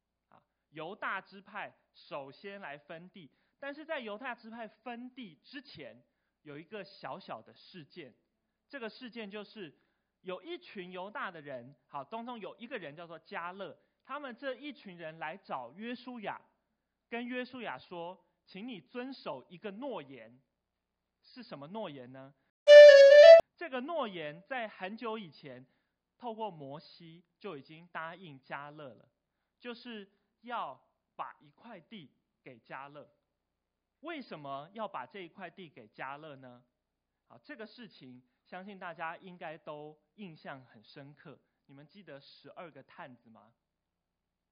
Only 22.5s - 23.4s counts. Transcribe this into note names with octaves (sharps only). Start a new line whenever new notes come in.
D5
C#5
D5
E5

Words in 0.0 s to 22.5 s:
啊，犹大支派首先来分地，但是在犹大支派分地之前，有一个小小的事件，这个事件就是有一群犹大的人，好，当中有一个人叫做加勒。他们这一群人来找约书亚，跟约书亚说：“请你遵守一个诺言，是什么诺言呢？